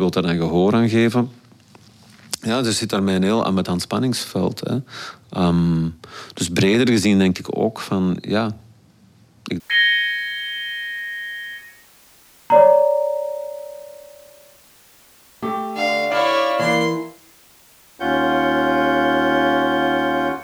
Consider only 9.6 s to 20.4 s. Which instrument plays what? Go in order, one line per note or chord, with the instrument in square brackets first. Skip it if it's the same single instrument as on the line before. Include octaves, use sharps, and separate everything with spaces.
[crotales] G#6 A#6 C7 C#7 D#7 G7
[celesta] C#5 D5 A#5
[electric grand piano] A3 [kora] G4 A4
[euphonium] D3 [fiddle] F5
[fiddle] E4 C#5 [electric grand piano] D5 F5
[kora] E3 [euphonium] A#3 [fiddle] C6
[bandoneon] D#2 C#4 F4 F#5 G6